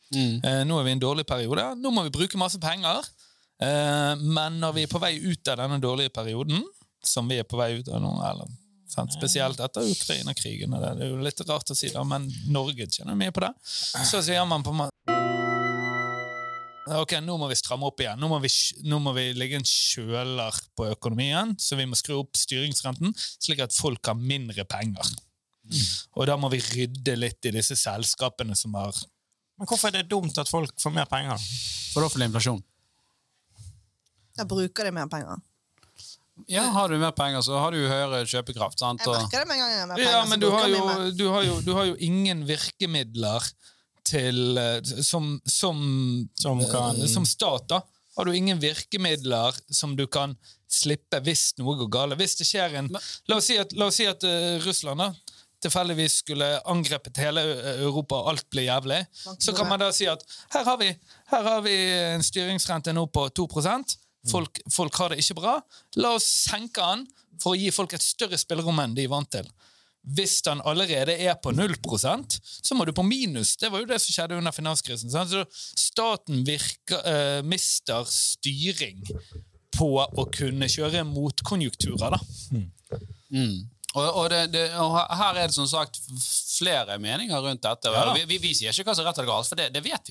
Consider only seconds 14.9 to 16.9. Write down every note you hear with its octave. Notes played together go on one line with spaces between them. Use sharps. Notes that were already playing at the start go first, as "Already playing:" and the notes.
B2 F4 E6 B6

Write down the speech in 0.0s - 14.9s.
Eh, nå er vi i en dårlig periode, nå må vi bruke masse penger. Eh, men når vi er på vei ut av denne dårlige perioden, som vi er på vei ut av nå, eller, sant, spesielt etter Ukraina-krigen, det, det er jo litt rart å si, det, men Norge tjener mye på det, så sier man på